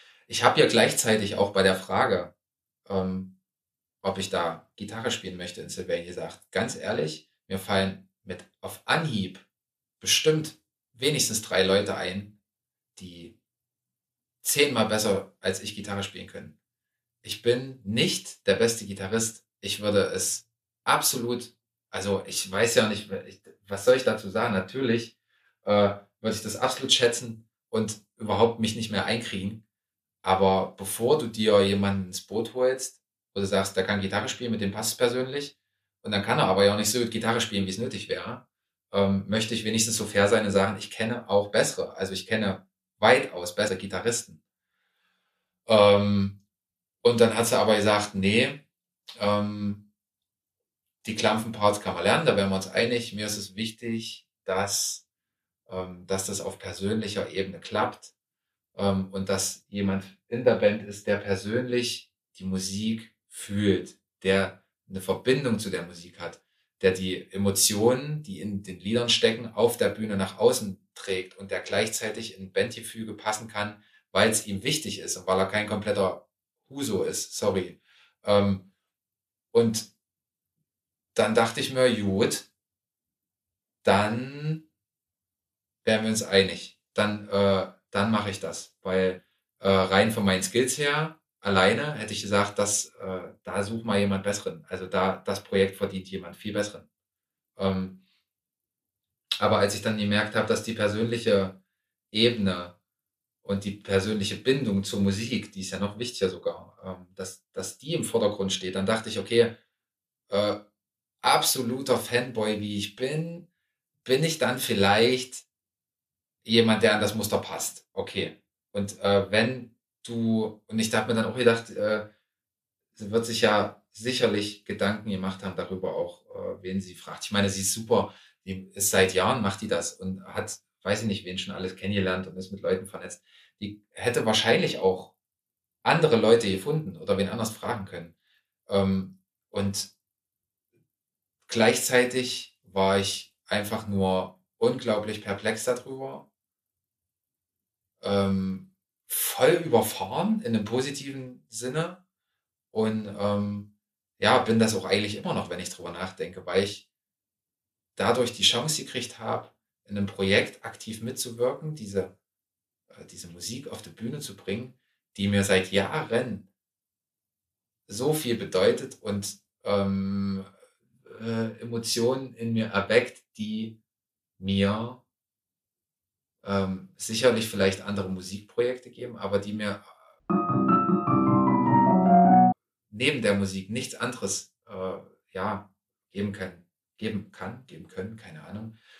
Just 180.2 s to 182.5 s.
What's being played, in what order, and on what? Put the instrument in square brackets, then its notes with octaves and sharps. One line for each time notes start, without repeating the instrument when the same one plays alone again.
[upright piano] F3 D#6
C2 D#6
F3 E6
F3 D#6
C2 D6
C2 C6
B2 B5
C2 A#5
F#3 E5
F#3 F5
B2 F#5